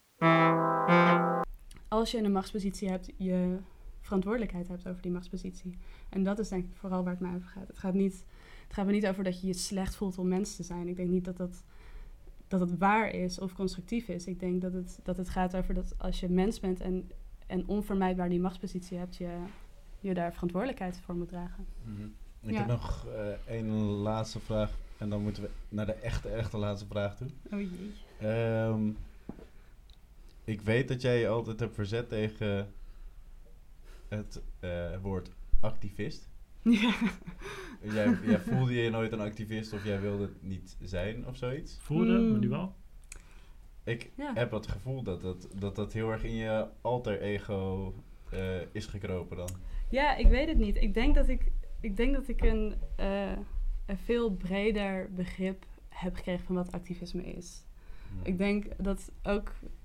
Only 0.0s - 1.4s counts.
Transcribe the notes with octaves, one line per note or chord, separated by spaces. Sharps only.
E3 G#3 C4 E4 G4 B4
F3